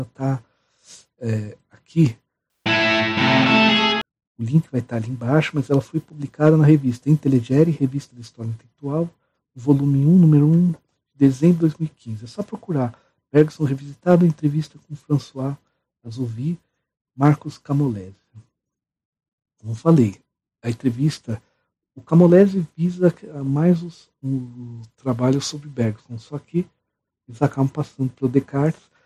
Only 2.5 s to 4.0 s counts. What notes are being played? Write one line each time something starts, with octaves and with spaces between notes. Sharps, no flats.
A2 E4
A2 C3
A3 E5
G#4